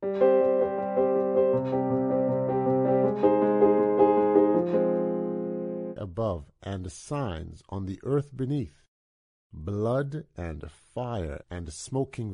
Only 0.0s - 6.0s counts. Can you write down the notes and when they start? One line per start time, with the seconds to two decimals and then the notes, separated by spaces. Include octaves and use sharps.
0.03 G3
0.21 C4 G4 C5
0.41 G3
0.59 C4 G4 C5
0.78 G3
0.96 C4 G4 C5
1.15 G3
1.34 C4 G4 C5
1.53 C3
1.72 G3 C4 G4
1.90 C3
2.09 G3 C4 G4
2.28 C3
2.47 G3 C4 G4
2.66 C3
2.85 G3 C4 G4
3.04 G#3
3.23 D#4 G#4 C5
3.42 G#3
3.60 D#4 G#4 C5
3.78 G#3
3.97 D#4 G#4 C5
4.17 G#3
4.35 D#4 G#4 C5
4.54 F3
4.73 G#3 C4